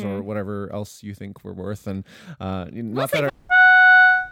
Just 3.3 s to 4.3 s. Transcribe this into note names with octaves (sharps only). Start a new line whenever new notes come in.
F#5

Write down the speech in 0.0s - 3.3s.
or whatever else you think we're worth. And uh, not Mm-hmm. say that